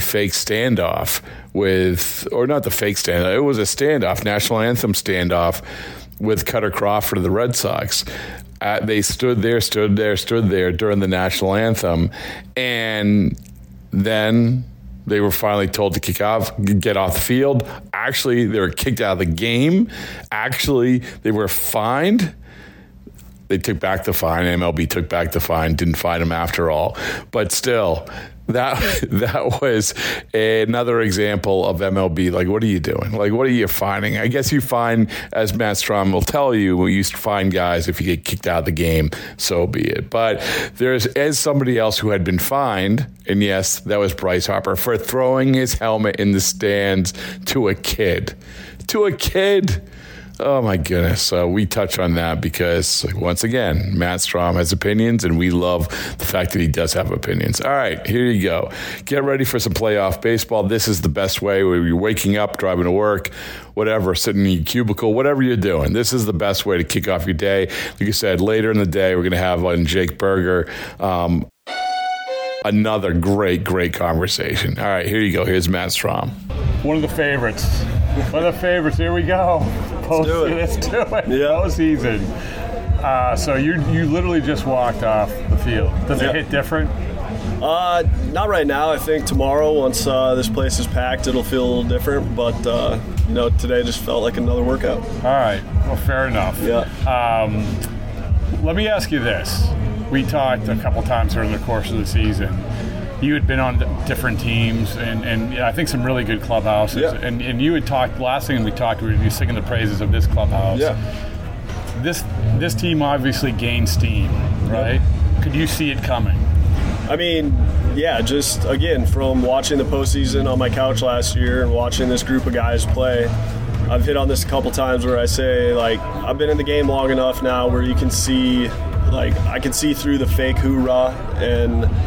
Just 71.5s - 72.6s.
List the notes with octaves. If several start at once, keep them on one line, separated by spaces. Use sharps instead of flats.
F#5
C5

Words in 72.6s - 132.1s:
another great, great conversation. All right, here you go. Here's Matt Strahm. One of the favorites. One of the favorites. Here we go. Post, do it. Let's do it. Yeah. Postseason. Uh, so you you literally just walked off the field. Does Yeah. it hit different? Uh, not right now. I think tomorrow, once uh, this place is packed, it'll feel a little different. But uh, you know, today just felt like another workout. All right. Well, fair enough. Yeah. Um, let me ask you this. We talked a couple times during the course of the season. You had been on different teams and, and I think some really good clubhouses. Yeah. And, and you had talked, last thing we talked, we were singing the praises of this clubhouse. Yeah. This, this team obviously gained steam, right? Could you see it coming? I mean, yeah, just again from watching the postseason on my couch last year and watching this group of guys play. I've hit on this a couple times where I say like I've been in the game long enough now where you can see like I can see through the fake hoorah and